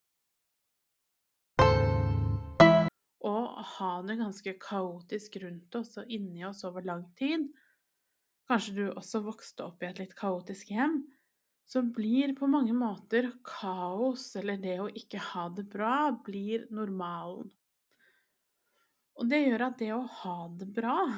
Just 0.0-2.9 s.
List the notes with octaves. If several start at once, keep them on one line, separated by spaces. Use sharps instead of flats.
D#2 G#2 C#3 A4 C5
E3 G#3 E4 E5